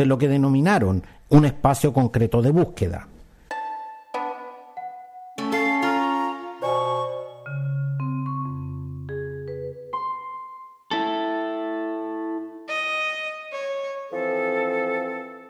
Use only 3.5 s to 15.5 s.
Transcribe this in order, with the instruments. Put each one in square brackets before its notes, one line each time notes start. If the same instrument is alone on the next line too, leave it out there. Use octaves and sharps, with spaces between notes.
[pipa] A5
B3 D4
[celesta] F#5
[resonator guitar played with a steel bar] A3 [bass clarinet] C#4
[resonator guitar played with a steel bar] A4 [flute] F5
[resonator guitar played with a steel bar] F4 [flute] A#5 [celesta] C#6 F6
[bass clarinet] B2 [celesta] C5 D5 G#5 [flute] C#6
[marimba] C#3
C4
C#6
F2
G#4
B4
[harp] C6
[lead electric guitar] E4 A4
[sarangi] D#5
C#5
[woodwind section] E3 F3 C4 A4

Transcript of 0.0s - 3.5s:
lo que denominaron un espacio concreto de búsqueda.